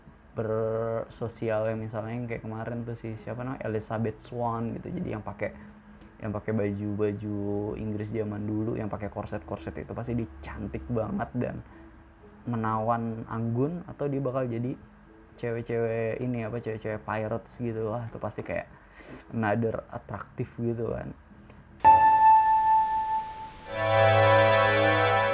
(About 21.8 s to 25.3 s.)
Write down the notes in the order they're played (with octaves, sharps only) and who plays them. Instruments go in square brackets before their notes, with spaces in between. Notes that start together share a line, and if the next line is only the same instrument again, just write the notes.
[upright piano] A5
[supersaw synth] G#2 B4 C#5 E5 G5 A6